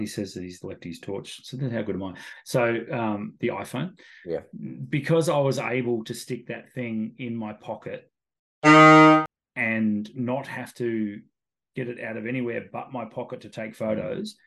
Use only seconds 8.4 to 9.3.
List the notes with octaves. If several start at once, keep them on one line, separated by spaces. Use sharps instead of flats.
D#3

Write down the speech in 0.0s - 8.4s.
He says that he's left his torch. So then how good am I? So um, the iPhone. Yeah. Because I was able to stick that thing in my pocket